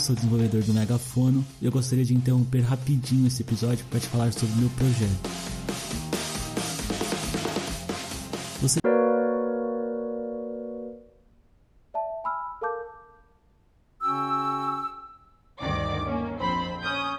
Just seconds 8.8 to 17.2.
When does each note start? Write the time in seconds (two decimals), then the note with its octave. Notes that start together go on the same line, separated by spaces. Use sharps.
8.84 A#3 F#4 A#4 B4 C#5 D5
11.94 D5 E5 A5
12.24 G#5 B5 E6 F6
12.61 A4 A#4 F5 A5 D6 G6
14.02 C#3 C#4 F#4 G5 E6
15.61 D2 G2 D#3 D5 D6
16.06 A#3 C#4
16.38 A#1 F2 C4 C5 B5
16.81 C#4 D#6 G6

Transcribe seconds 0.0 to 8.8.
sou desenvolvedor do Megafono e eu gostaria de interromper rapidinho esse episódio para te falar sobre o meu projeto. Você